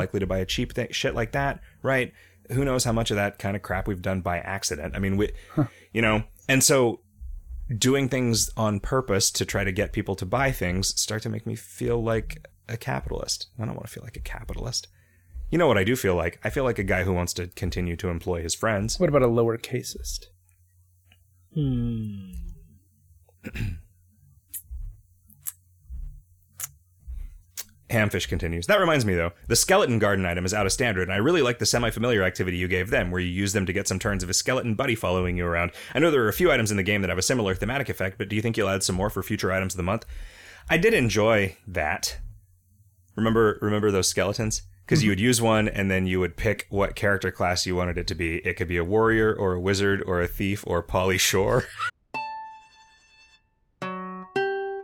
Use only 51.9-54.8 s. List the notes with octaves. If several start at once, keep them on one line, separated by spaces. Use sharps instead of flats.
A5
F#3
G4